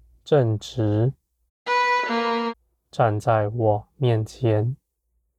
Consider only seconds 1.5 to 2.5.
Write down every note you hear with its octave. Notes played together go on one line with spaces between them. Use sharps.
B4
A#3